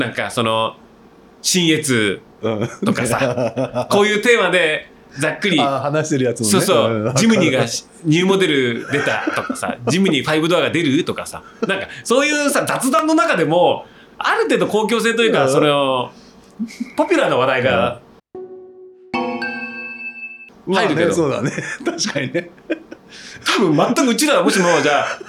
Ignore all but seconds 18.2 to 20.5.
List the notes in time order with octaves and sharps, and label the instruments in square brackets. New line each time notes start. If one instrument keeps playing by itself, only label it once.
[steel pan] F#4
[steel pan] A#3 B3 F4 [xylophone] G5 A#5 C#6 [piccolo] G#5
[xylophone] G6 [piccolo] E7
[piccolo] E7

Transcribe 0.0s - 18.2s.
なんか、その、新越うんとかさ、こういうテーマで、ざっくり、話してるやつもね。そうそう、んジムニーがしニューモデル出たとかさ、ジムニー5ドアが出るとかさ、なんかそういうさ、雑談の中でも、ある程度公共性というか、うん。その、ポピュラーな話題が